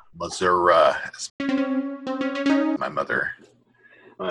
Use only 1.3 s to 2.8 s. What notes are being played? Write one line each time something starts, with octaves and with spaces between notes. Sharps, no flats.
C#4
C4
C#4
C4
C#4
C#4
C#4
D#4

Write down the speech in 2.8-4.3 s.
my mother Well,